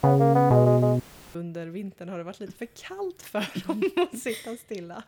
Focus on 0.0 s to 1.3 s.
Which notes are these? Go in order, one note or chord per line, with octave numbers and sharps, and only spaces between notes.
C#3 B3
A#3
B3
B2 G#3
G#3
G#3